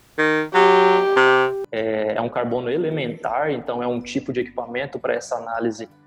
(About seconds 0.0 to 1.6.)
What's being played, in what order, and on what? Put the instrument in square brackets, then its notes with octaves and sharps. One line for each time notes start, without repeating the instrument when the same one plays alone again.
[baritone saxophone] D#3
[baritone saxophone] F#3 [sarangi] G4
[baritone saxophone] C3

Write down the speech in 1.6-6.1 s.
É, é um carbono elementar, então é um tipo de equipamento para essa análise